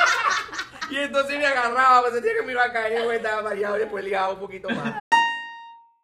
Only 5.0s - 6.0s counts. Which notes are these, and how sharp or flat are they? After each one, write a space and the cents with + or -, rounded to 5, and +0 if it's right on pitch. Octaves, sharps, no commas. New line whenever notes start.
A#5 -10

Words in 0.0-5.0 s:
Y entonces me agarraba, pues sentía que me iba a caer y me estaba mareado y después ligaba un poquito más.